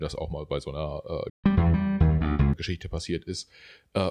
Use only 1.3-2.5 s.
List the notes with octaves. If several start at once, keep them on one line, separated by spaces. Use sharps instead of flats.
G3
E2
G3
D#2
D2
C#2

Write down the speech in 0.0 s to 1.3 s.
das auch mal bei so einer äh,